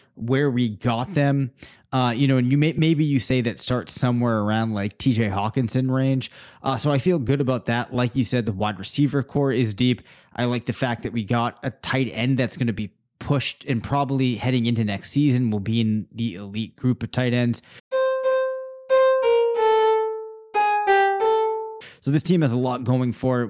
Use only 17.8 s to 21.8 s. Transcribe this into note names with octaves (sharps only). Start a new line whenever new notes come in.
C5
C5
C5
A#4
A4
G#4
G4
A4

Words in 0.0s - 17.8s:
where we got them. Uh, you know, and you may maybe you say that starts somewhere around like TJ Hockenson range. Uh, so I feel good about that. Like you said, the wide receiver core is deep. I like the fact that we got a tight end that's going to be pushed and probably heading into next season will be in the elite group of tight ends.